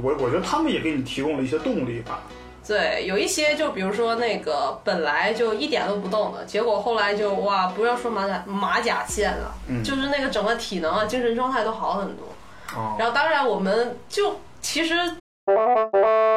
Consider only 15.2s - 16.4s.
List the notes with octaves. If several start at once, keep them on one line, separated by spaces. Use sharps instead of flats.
G3
A3
B3
A3
G3
A3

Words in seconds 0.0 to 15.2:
我我觉得他们也给你提供了一些动力吧。对，有一些就比如说那个本来就一点都不动的，结果后来就哇，不要说马甲马甲线了，嗯就是那个整个体能啊、精神状态都好很多。哦，然后当然我们就其实